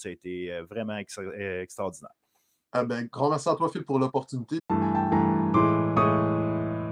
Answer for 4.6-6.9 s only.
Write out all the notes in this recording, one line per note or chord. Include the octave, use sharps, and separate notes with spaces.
G2 E3 A3 A5
G#5
G5 A5
G2 E3 A3 G#5 A#5
A2 E3 G#3 C6 D6
A2 E3 G#3 C#6 D#6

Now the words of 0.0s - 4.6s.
Ça a été euh, vraiment euh, extraordinaire. Ah ben, grand merci à toi, Phil, pour l'opportunité.